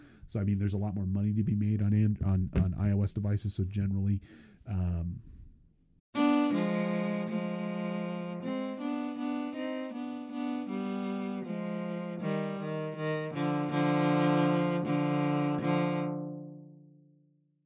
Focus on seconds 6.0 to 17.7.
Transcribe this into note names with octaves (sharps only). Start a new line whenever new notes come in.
B3 D4
F3 G#3
F3 G#3
G#3 C4
B3 D4
B3 D4
C4 D#4
B3 D4
B3 D4
G3 B3
F3 G#3
D#3 G3
D#3
D#3
D3 F3
D3 F3
D3 F3
D3 F3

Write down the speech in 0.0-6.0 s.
So, I mean, there's a lot more money to be made on, on, on iOS devices. So, generally, um,